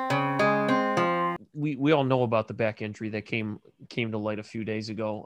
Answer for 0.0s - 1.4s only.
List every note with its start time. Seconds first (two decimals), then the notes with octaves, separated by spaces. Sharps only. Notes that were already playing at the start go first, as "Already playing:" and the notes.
Already playing: C4
0.10 C#3
0.39 G#3
0.68 C4
0.97 F3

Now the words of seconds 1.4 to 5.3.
we we all know about the back injury that came came to light a few days ago.